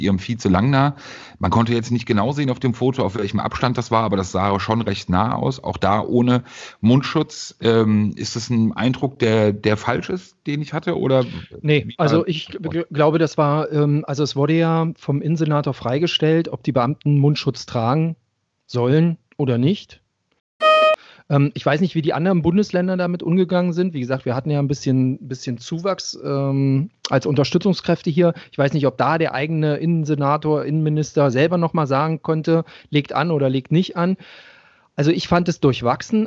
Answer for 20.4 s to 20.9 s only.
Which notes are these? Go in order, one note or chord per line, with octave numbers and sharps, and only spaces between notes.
D#5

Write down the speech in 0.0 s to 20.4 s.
ihrem Vize Langner. Man konnte jetzt nicht genau sehen auf dem Foto, auf welchem Abstand das war, aber das sah schon recht nah aus. Auch da ohne Mundschutz. Ähm, ist das ein Eindruck, der, der falsch ist, den ich hatte? Oder nee, also ich glaube, das war, ähm, also es wurde ja vom Innensenator freigestellt, ob die Beamten Mundschutz tragen sollen oder nicht.